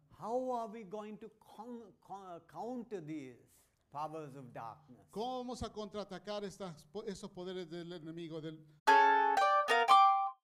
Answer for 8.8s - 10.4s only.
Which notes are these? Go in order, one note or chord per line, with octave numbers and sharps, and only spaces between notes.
C#4 G#4 A4 F#6
D5 G5
B3 A#4 F5
G5 C6 D6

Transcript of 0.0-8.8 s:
How are we going to counter these powers of darkness? ¿Cómo vamos a contraatacar estas, esos poderes del enemigo, del-